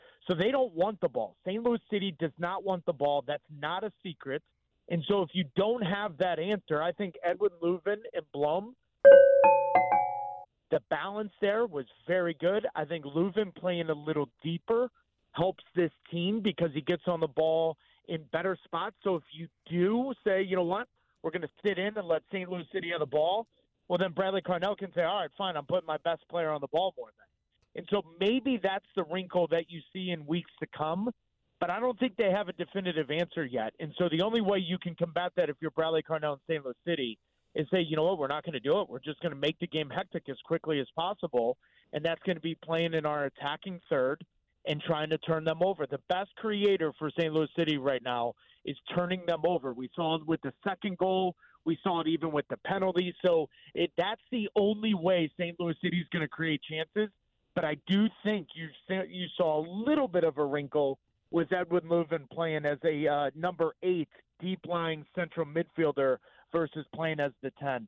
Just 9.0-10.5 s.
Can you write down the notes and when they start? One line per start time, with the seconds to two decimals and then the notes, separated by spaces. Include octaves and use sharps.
9.05 C#5
9.12 C5
9.44 A5
9.75 F#5
9.92 G#5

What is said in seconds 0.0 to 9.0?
So they don't want the ball. St. Louis City does not want the ball. That's not a secret. And so if you don't have that answer, I think Edwin Löwen and Blom,